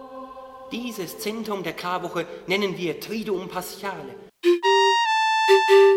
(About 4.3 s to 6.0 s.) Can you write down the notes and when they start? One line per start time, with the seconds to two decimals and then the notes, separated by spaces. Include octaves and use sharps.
4.44 F4
4.64 G4 A#5
5.06 A5
5.48 G4
5.68 G4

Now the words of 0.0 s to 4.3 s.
Dieses Zentrum der Karwoche nennen wir Triduum Paschale